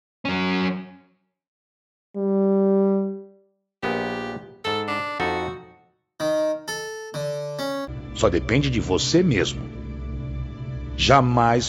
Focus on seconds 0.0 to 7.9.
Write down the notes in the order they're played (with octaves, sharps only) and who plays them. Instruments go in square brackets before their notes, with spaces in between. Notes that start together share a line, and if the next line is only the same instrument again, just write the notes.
[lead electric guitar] F#3 C#4
[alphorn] G3
[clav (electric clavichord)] A#1 A#2 B3 [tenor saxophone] G4
[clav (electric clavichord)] G#2 A5 [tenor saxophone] A4
[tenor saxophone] D4
[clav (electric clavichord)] F2 D#4 A4 [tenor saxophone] F#4
[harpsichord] D#3
A4
D3
C#4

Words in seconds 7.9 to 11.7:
só depende de você mesmo. Jamais